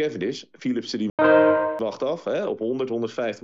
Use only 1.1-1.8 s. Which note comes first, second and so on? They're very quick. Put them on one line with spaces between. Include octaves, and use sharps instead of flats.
D#4 A#4 C5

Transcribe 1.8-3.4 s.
wacht af. Hè? Op 100, 150